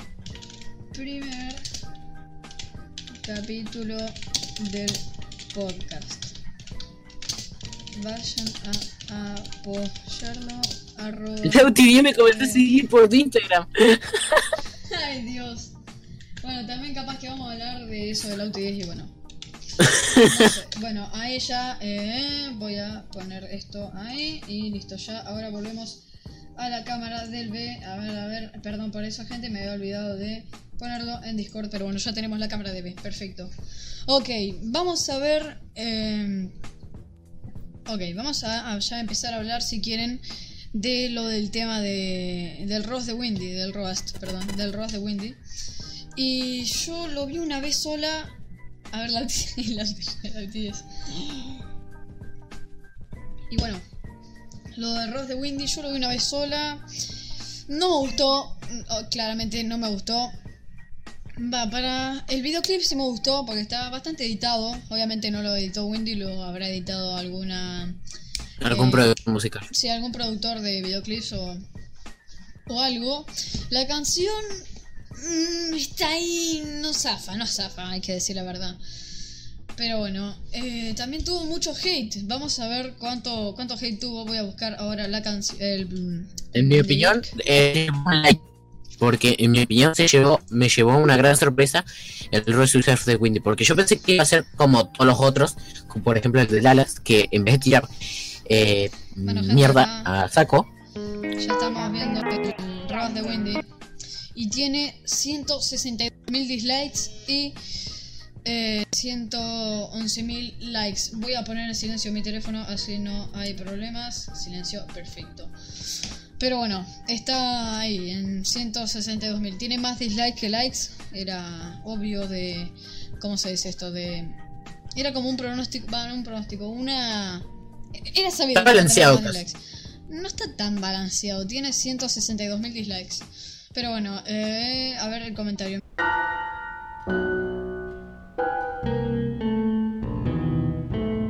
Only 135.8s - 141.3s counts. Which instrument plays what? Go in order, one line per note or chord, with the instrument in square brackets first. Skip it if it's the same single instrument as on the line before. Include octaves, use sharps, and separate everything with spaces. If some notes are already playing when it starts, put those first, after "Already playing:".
[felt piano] A5 A#5 D6 F6 F#6 A#6
B1 F#6
B4 G5 G#5 F6 F#6
[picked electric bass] C2 A#3
A3
F1 A#1
D#2 B2 D#3 E3
B1 G#2 A3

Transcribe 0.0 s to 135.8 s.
primer capítulo del podcast. Vayan a apoyarlo. Arroba. Lauti me comenzó a seguir por Instagram. Ay, Dios. Bueno, también capaz que vamos a hablar de eso del auto 10 y bueno. No sé. Bueno, ahí ya eh, voy a poner esto ahí y listo ya. Ahora volvemos a la cámara del B. A ver, a ver, perdón por eso, gente, me había olvidado de ponerlo en Discord, pero bueno, ya tenemos la cámara de B, perfecto. Ok, vamos a ver. eh, ok, vamos a, ya empezar a hablar si quieren de lo del tema de del roast de Windy, del roast, perdón, del roast de Windy. Y yo lo vi una vez sola. A ver, la, la, la. Y bueno, lo del roast de Windy yo lo vi una vez sola. No me gustó, oh, claramente no me gustó. Va, para el videoclip sí me gustó porque está bastante editado. Obviamente no lo editó Windy, lo habrá editado alguna Algún Eh, productor musical. si algún productor de videoclips o, o algo. La canción mm, está ahí, no zafa, no zafa, hay que decir la verdad. Pero bueno, eh, también tuvo mucho hate. Vamos a ver cuánto cuánto hate tuvo. Voy a buscar ahora la canción. En mi opinión, eh. Porque en mi opinión se llevó, me llevó una gran sorpresa el Royce Surf de Windy. Porque yo pensé que iba a ser como todos los otros, como por ejemplo el de Dallas, que en vez de tirar eh, Bueno, mierda a saco. Ya estamos viendo el Rabas de Wendy. Y tiene 162.000 dislikes y eh, 111.000 likes. Voy a poner en silencio mi teléfono, así no hay problemas. Silencio, perfecto. Pero bueno, está ahí en 162.000. Tiene más dislikes que likes. Era obvio de... ¿Cómo se dice esto? De... Era como un pronóstico... Va, no un pronóstico. Una... Era sabido. Está balanceado. No está tan balanceado, tiene 162.000 dislikes. Pero bueno, eh, a ver el comentario.